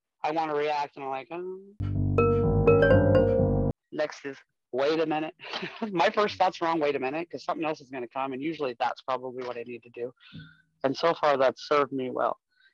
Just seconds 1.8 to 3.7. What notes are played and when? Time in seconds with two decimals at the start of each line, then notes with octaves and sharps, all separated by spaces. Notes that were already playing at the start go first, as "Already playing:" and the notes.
Already playing: G1 G2
1.95 G1
2.18 A#3 A#4
2.43 G#1
2.66 C#4 A#4
2.82 C#5
2.90 G2 C5
3.14 A#3 C5
3.39 G1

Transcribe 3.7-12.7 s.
next is wait a minute. My first thought's wrong, wait a minute, because something else is going to come. And usually that's probably what I need to do. And so far, that's served me well.